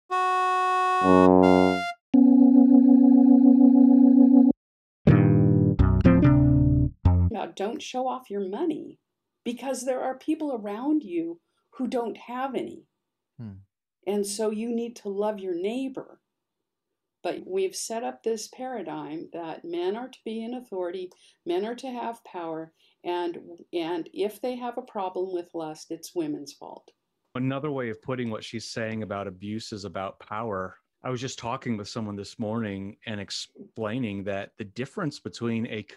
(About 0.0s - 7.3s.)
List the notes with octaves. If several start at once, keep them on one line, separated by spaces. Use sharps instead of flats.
F#4
F#2
F5
B3 C#4
G2 A#2 D#3 G3
B1 F#2
D1 A2 F3 C4
D1 C3 D4
F2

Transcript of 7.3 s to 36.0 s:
about don't show off your money because there are people around you who don't have any. Hmm. And so you need to love your neighbor. But we've set up this paradigm that men are to be in authority, men are to have power, and and if they have a problem with lust, it's women's fault. Another way of putting what she's saying about abuse is about power. I was just talking with someone this morning and explaining that the difference between a